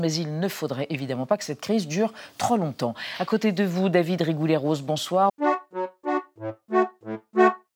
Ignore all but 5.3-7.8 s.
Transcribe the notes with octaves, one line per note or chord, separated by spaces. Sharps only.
D4 F#4
F#3
D4 F#4
A2
A3 F#4
A2
A3 F#4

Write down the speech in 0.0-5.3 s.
Mais il ne faudrait évidemment pas que cette crise dure trop longtemps. À côté de vous, David Rigoulet-Rose, bonsoir.